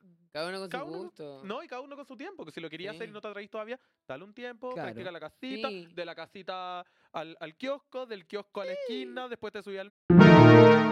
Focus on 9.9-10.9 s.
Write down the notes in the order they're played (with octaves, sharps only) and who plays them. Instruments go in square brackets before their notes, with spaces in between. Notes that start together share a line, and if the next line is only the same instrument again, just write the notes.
[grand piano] F3
[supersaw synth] D#3 A3 D#4 A#4 [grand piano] F#3
[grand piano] F3
A#2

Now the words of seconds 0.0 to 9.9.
Cada uno con Cada su uno- gusto. No, y cada uno con su tiempo. Que si lo quería hacer y no te atraís todavía, dale un tiempo, Claro. practica la casita, Sí. de la casita al, al kiosco, del kiosco a la esquina, después te subí al